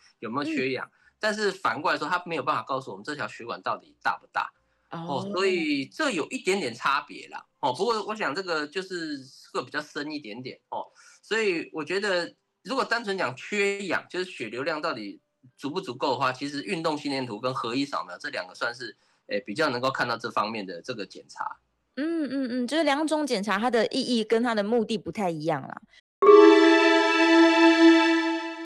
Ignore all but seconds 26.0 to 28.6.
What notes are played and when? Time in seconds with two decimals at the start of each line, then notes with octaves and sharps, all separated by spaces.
26.22 E4 G4 G#4 A5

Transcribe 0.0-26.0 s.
有没有缺氧？但是反过来说，他没有办法告诉我们这条血管到底大不大哦，所以这有一点点差别啦哦。不过我想这个就是这个比较深一点点哦，所以我觉得如果单纯讲缺氧，就是血流量到底足不足够的话，其实运动心电图跟核医扫描这两个算是诶比较能够看到这方面的这个检查。嗯嗯嗯，就是两种检查它的意义跟它的目的不太一样啦。